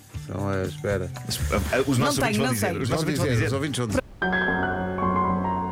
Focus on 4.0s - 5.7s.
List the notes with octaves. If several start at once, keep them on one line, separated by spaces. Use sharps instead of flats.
F#3 G6
G#6
G6
F#2
F#6
F#3
C#6
F#2 C6
C6
B5
F#2
A#5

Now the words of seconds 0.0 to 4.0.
são as. Espera. Os nossos Não ouvintes tenho, vão não dizer. sei. Os nossos ouvintes vão dizer, os ouvintes vão dizer.